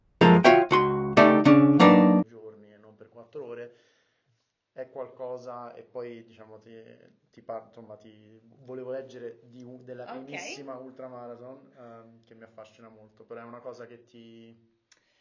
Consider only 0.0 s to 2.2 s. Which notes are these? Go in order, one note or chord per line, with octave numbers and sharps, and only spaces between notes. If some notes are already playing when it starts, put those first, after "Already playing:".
F#2 F3 G#3 A#3 A4 A#5
F4 F#4 C#5 E5 G5
C#2 F#4 C6
C#3 A3 D#4 G4 D5 E5
C#3 C#4 D4
F#3 A#3 D4 D#4 B4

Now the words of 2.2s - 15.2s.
giorni e non per quattro ore. È qualcosa, e poi diciamo ti, ti par- insomma, ti volevo leggere di della Ok. primissima ultramarathon ehm, che mi affascina molto, però è una cosa che ti...